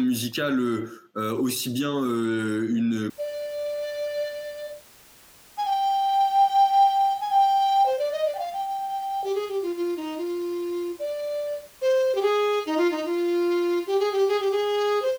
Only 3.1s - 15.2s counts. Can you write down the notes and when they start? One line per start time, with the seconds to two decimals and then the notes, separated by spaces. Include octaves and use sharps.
3.18 D5
5.57 G#5
5.65 G5
7.21 G#5
7.30 G5
7.86 C5
7.99 D5
8.12 D#5
8.25 D5
8.35 G5
8.39 F5
8.53 G5
9.24 G4
9.35 G#4
9.48 G4
9.62 F4
9.76 F4
9.97 D#4
10.18 F4
10.99 D5
11.81 C5
12.15 G4
12.22 G#4
12.66 D#4
12.77 F4
12.91 D#4
13.05 F4
13.87 G4
14.00 G#4
14.12 G4
14.28 G#4
14.40 G4
14.51 G#4
15.02 C5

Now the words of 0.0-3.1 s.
musicale aussi bien une